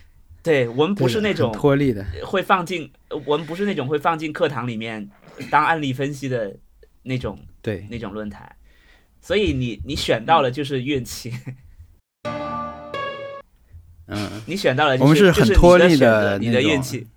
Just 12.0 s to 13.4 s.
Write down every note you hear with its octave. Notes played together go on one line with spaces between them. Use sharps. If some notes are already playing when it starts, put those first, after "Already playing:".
D#2 D4
C#5